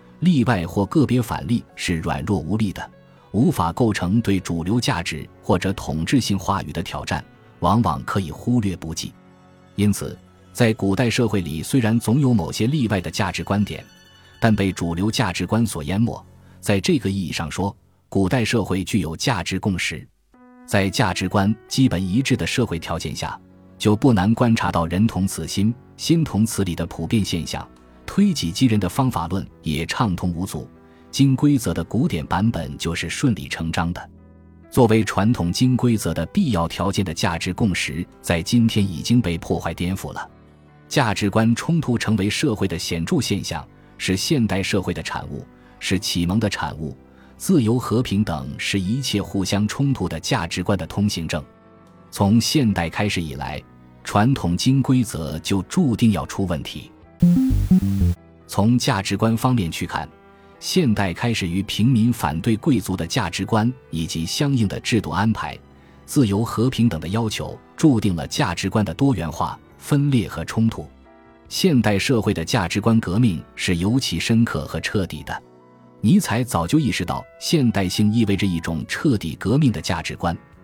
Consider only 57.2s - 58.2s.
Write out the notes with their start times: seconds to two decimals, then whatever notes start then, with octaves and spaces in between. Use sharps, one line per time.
57.22 F3
57.36 C4
57.50 G1
57.71 F#3
57.82 G2
58.01 F2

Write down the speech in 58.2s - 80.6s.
从价值观方面去看，现代开始于平民反对贵族的价值观以及相应的制度安排，自由、和平等的要求注定了价值观的多元化、分裂和冲突。现代社会的价值观革命是尤其深刻和彻底的。尼采早就意识到，现代性意味着一种彻底革命的价值观。